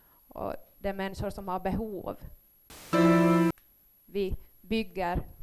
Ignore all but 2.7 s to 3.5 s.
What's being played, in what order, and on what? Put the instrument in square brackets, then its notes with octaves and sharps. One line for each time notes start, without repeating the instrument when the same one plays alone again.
[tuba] F3 [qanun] E4 [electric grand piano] C5 D5 E6